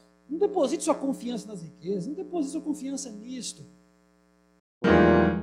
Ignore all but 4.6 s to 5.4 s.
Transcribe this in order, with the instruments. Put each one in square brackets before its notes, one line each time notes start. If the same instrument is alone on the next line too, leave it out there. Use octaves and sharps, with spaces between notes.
[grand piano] E2 D#3 [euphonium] A#2 [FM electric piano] F3 G#3 [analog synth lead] G3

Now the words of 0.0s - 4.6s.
não deposite sua confiança nas riquezas, não deposite sua confiança nisto.